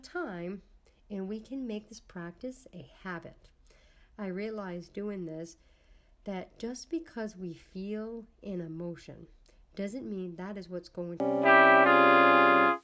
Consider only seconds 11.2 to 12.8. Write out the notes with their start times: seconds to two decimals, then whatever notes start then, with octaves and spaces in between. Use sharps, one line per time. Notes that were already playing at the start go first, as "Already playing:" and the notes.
Already playing: C3 G3 C#4
11.44 E4 G4
11.85 F4 G#4